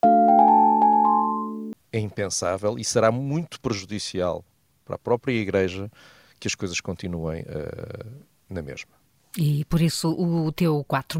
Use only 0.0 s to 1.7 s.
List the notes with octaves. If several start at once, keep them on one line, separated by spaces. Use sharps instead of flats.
A3 D4 F#4 A4 F5
G5
G#5
A5
G#5
A5
C6